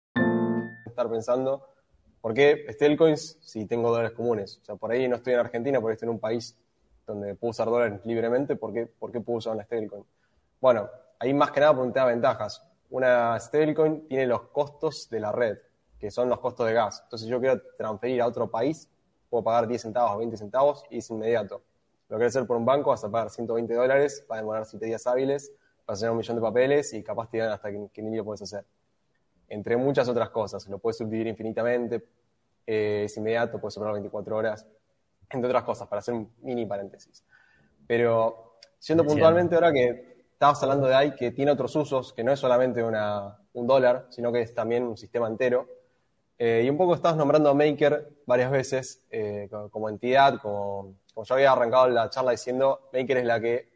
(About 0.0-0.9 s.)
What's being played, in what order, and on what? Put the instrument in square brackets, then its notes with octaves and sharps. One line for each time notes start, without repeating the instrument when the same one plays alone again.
[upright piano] A#2 F3 A3 A6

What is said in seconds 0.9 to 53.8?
estar pensando, ¿por qué stablecoins si tengo dólares comunes? O sea, por ahí no estoy en Argentina, por ahí estoy en un país donde puedo usar dólares libremente, ¿por qué, por qué puedo usar una stablecoin? Bueno, ahí más que nada por un ventajas. Una stablecoin tiene los costos de la red, que son los costos de gas. Entonces yo quiero transferir a otro país, puedo pagar 10 centavos o 20 centavos y es inmediato. Lo quieres hacer por un banco, vas a pagar 120 dólares, va a demorar 7 días hábiles, vas a un millón de papeles y capaz te dan hasta que, que, ni lo puedes hacer. Entre muchas otras cosas, lo puedes subdividir infinitamente. eh, es inmediato, puede superar 24 horas, entre otras cosas, para hacer un mini paréntesis. Pero, siendo puntualmente ahora que estabas hablando de AI, que tiene otros usos, que no es solamente una, un dólar, sino que es también un sistema entero. Eh, y un poco estabas nombrando a Maker varias veces eh, como, entidad, como, como yo había arrancado la charla diciendo, Maker es la que